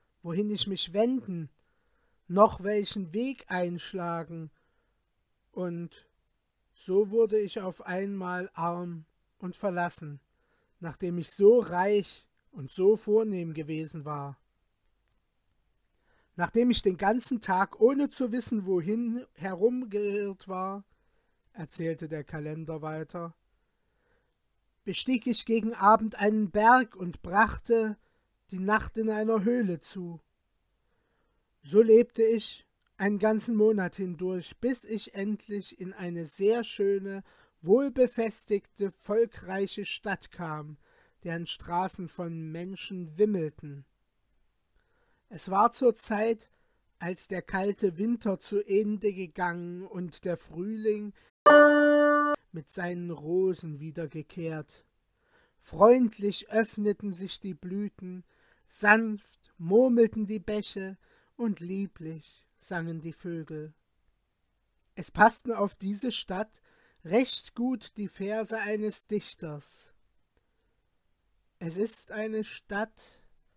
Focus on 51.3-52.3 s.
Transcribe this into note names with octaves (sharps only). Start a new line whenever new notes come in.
D4 D5